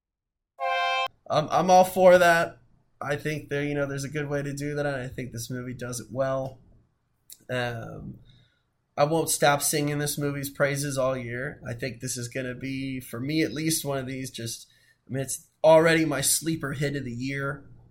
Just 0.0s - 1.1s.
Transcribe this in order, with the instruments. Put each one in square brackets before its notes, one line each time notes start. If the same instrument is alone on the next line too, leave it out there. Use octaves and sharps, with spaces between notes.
[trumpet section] C5 G5 [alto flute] F5